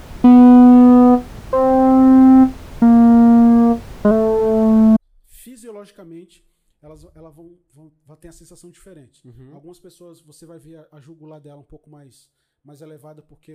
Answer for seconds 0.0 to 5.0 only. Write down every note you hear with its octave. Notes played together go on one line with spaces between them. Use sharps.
B3
C4
A#3
G#3
A3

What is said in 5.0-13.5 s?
fisiologicamente elas, elas vão, vão, vão ter a sensação diferente. Uhum. Algumas pessoas você vai ver a, a jugular dela um pouco mais, mais elevada porque